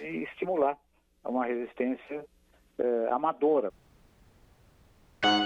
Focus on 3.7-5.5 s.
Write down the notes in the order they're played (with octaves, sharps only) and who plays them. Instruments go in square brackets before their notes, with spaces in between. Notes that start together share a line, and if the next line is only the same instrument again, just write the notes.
[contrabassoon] G#2 [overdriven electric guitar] F#5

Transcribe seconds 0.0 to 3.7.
de estimular uma resistência é, amadora,